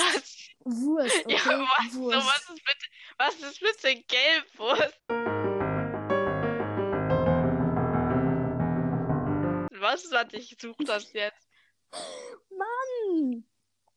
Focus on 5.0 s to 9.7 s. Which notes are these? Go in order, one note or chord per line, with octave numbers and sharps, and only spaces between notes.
A#3 A#4
G#2
G3
G#1
A#3
G#2
G3 C#5
G#1
A#3
G#2
G3
G#1
E1 C5
E2 C5
C3
E1
E1
E2
C3
E1
E1
E2
C3
E1
G1
G2
F3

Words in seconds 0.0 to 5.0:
Was? Wurst, okay? Ja, was? So, Wurst. was ist bitte, was ist bitte Gelbwurst?